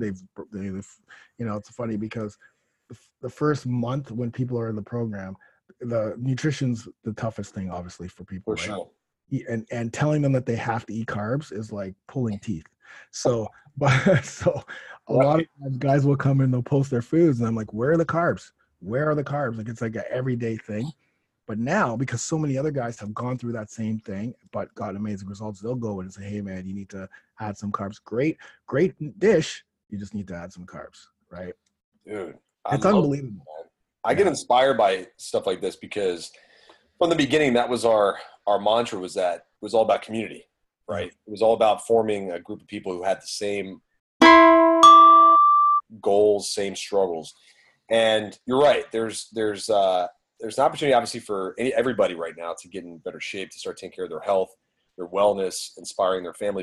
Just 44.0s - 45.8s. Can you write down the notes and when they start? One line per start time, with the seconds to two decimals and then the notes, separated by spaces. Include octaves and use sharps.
44.22 E4 B5 C6
44.83 D6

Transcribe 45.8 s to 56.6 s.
goals, same struggles. And you're right. There's there's uh, there's an opportunity obviously for any, everybody right now to get in better shape, to start taking care of their health, their wellness, inspiring their family.